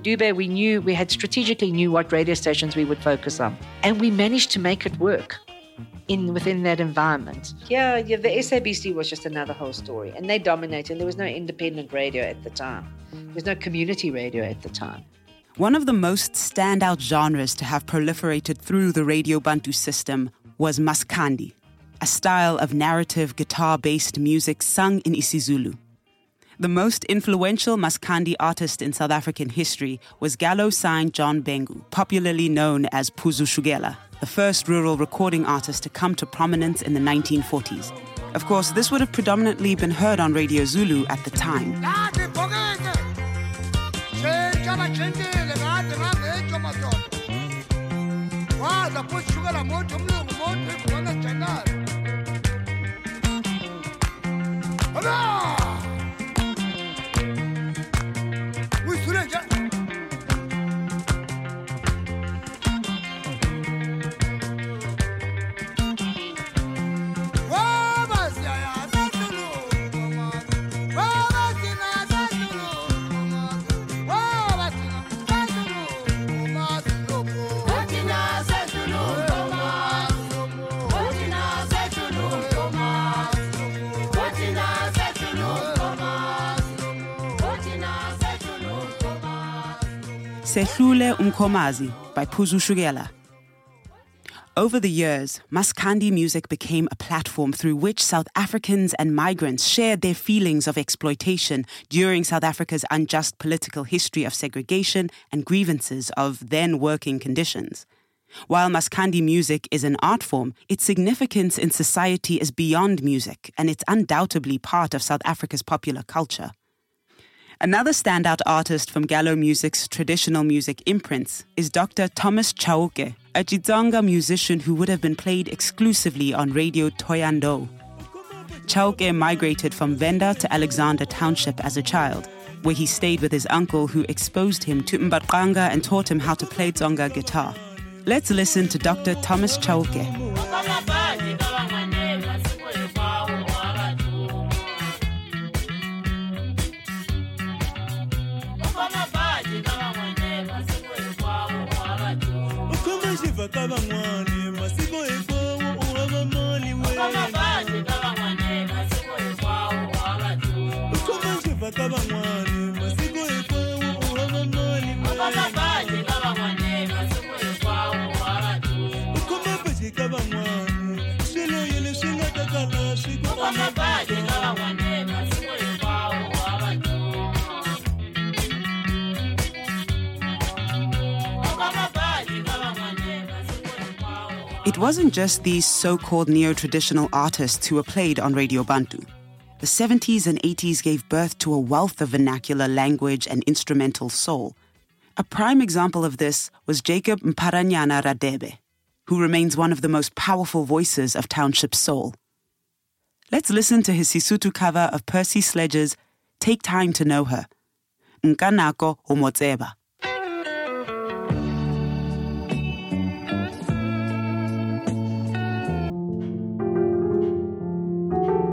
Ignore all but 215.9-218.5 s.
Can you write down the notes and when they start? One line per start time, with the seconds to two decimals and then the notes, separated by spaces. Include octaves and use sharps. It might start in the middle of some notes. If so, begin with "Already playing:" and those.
Already playing: F3
216.08 A2
216.34 A2
216.59 F3 F4 G4
216.76 F4 G4
216.84 F3
216.93 G4
217.01 G#4
217.10 G#2 F4 G4
217.35 G#2
217.60 F3
217.86 F3
218.10 D#2 F#4 G#4
218.28 G4 A4
218.36 F3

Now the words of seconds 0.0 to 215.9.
Dube, we knew, we had strategically knew what radio stations we would focus on. And we managed to make it work in within that environment. Yeah, yeah, the SABC was just another whole story. And they dominated. There was no independent radio at the time. There was no community radio at the time. One of the most standout genres to have proliferated through the Radio Bantu system was Maskandi, a style of narrative guitar based music sung in isiZulu. The most influential Maskandi artist in South African history was Gallo signed John Bengu, popularly known as Phuzushukela, the first rural recording artist to come to prominence in the 1940s. Of course, this would have predominantly been heard on Radio Zulu at the time. الاموال جمله اموال في فلان الجنان هلا Sehlule Umkomazi by Phuzushukela. Over the years, Maskandi music became a platform through which South Africans and migrants shared their feelings of exploitation during South Africa's unjust political history of segregation and grievances of then working conditions. While Maskandi music is an art form, its significance in society is beyond music, and it's undoubtedly part of South Africa's popular culture. Another standout artist from Gallo Music's traditional music imprints is Dr. Thomas Chauke, a Xitsonga musician who would have been played exclusively on Radio Thohoyandou. Chauke migrated from Venda to Alexander Township as a child, where he stayed with his uncle who exposed him to mbaqanga and taught him how to play Tsonga guitar. Let's listen to Dr. Thomas Chauke. It wasn't just these so called neo traditional artists who were played on Radio Bantu. The 70s and 80s gave birth to a wealth of vernacular language and instrumental soul. A prime example of this was Jacob Mpharanyana Radebe, who remains one of the most powerful voices of township soul. Let's listen to his Sisutu cover of Percy Sledge's Take Time to Know Her, Nkanako Homotseba.